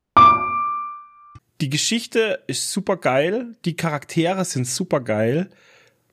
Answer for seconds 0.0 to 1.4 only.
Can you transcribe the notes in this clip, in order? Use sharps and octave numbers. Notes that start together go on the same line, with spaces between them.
D6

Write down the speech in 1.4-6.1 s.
die Geschichte ist super geil, die Charaktere sind super geil